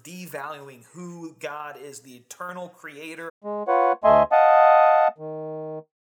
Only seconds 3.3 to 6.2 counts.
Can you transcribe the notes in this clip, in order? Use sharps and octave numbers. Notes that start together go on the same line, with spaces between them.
G#3
F4 B4 C#5 F#5
D2 A3 D#5 E5 G#5 C6
D#5 F5 F#5 A5 D#6
D#3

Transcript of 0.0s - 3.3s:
devaluing who God is, the eternal creator